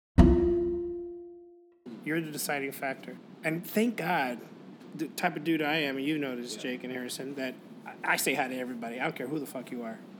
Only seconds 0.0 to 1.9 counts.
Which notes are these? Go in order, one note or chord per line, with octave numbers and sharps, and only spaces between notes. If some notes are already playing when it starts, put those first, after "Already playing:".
E4 F4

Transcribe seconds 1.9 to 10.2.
You're the deciding factor." And thank God, the type of dude I am, and you know this, Jake and Harrison, that I- say hi to everybody. I don't care who the fuck you are.